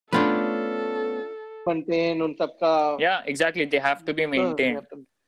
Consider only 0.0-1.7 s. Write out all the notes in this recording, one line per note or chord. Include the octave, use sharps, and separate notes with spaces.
A3 B3 C#4 D4 F4 A4 B4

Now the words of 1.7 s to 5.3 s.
Maintain उन सबका Yeah, exactly. They have to be maintained.